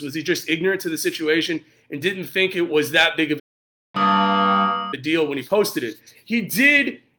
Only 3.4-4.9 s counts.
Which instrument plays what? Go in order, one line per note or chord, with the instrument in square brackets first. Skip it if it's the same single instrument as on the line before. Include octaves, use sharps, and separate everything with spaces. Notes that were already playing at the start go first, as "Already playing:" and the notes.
[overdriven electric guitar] G2 [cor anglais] A#3 [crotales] D#6